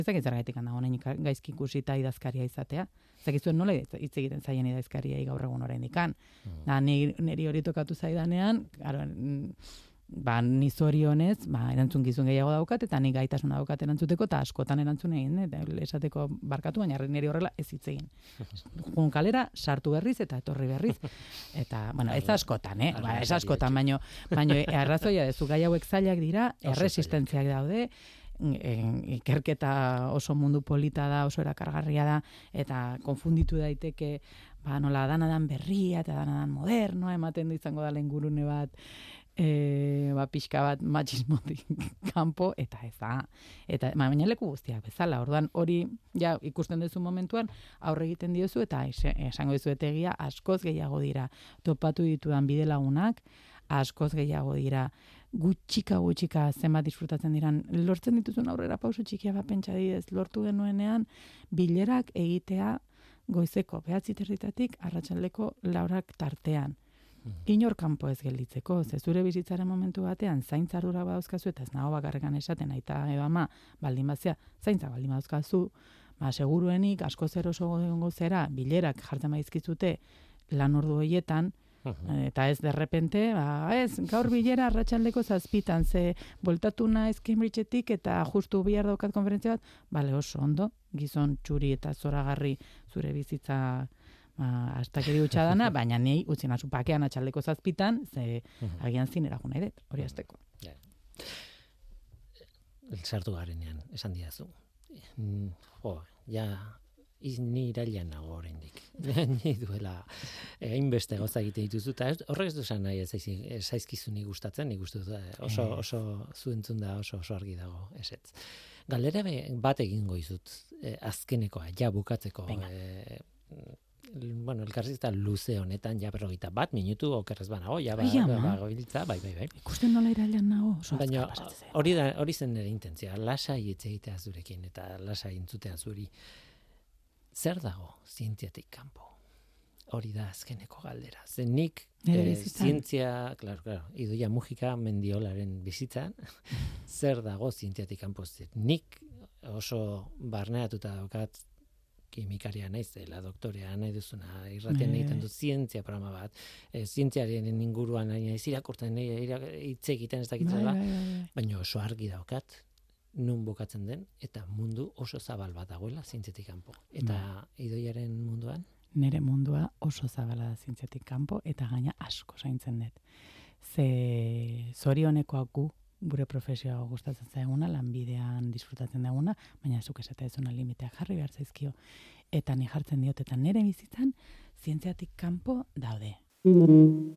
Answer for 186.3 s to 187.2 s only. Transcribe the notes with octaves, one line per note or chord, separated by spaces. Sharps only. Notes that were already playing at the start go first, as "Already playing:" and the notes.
F#3
F3
E3
D#3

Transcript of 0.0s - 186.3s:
ez dakit zergaitik handa honen gaizki ikusita idazkaria izatea. Zakizu nola hitz egiten zaien idazkaria gaur egun orain dikan. Mm. Da, niri hori tokatu zaidanean, gara, ba, ni zorionez, ba, erantzun gizun gehiago daukat, eta ni gaitasun daukat erantzuteko, eta askotan erantzun egin, eta esateko barkatu, baina niri horrela ez hitz egin. Jun kalera, sartu berriz, eta etorri berriz. Eta, bueno, ez askotan, eh? Ba, ez askotan, baino, baino, arrazoia dezu gai hauek zailak dira, erresistentziak daude, ikerketa oso mundu polita da, oso erakargarria da, eta konfunditu daiteke, ba, nola, danadan berria, eta danadan modernoa, ematen du izango da lengurune bat, e, ba, pixka bat machismotik kanpo, eta ez da. Eta baina leku guztiak bezala, orduan hori ja ikusten duzu momentuan aurre egiten diozu, eta esango dizu egia askoz gehiago dira topatu ditudan bide lagunak, askoz gehiago dira gutxika gutxika zenbat disfrutatzen diran lortzen dituzun aurrera pauso txikia bat pentsa didez, lortu genuenean bilerak egitea goizeko behatzi territatik arratsaldeko laurak tartean. Inor kanpo ez gelditzeko, ze zure bizitzaren momentu batean zaintza ardura badauzkazu eta ez nago bakarrekan esaten aita edo ama baldin bazia zaintza baldin badauzkazu, ba seguruenik asko zer oso egongo zera bilerak jartzen baizkizute lan ordu hoietan eta ez derrepente, ba, ez, gaur bilera arratsaldeko zazpitan, ze voltatu naiz Cambridgeetik eta justu bihar daukat konferentzia bat, bale oso ondo, gizon txuri eta zoragarri zure bizitza ba, astakeri dana, baina ni utzi nazu pakean atxaldeko zazpitan, ze mhm. agian zinera guna edet, hori azteko. Ja. Sartu garenean, esan diazu. Mm, jo, ja, iz, ni irailan nago oraindik. Ni duela hainbeste gauza egite dituzu eta horrek ez du esan nahi ez zaizkizu ni gustatzen, ni gustu oso eh. oso zuentzun da oso oso argi dago esetz. Galdera bat egingo dizut eh, azkenekoa ja bukatzeko eh, bueno, elkarrizketa luze honetan ja berrogeita bat minutu okerrez banago, ja ba, ba, ba, bai, bai, bai. Ikusten nola irailean nago, Baina, hori, da, hori zen nire intentzia, lasai hitz egitea zurekin eta lasai intzutea zuri. Zer dago zientziatik kanpo? Hori da azkeneko galdera. Zen nik eh, zientzia, claro, claro, idoia mugika mendiolaren bizitzan, zer dago zientziatik kanpo? Nik oso barneatuta daukat kimikaria naiz dela doktorea nahi duzuna irratean bai. egiten dut zientzia programa bat. E, zientziaren inguruan naiz irakurtzen hitz egiten ez dakit bai, bai, baina oso argi daukat nun bukatzen den eta mundu oso zabal bat dagoela zientziatik kanpo. Eta idoiaren munduan? Nere mundua oso zabala da zientziatik kanpo eta gaina asko zaintzen dut. Ze zorionekoak gu gure profesioa gustatzen zaiguna, lanbidean disfrutatzen duguna, baina zuk esate ezuna limiteak jarri behar zaizkio. Eta ni jartzen diot, eta nire bizitzan, zientziatik kanpo daude.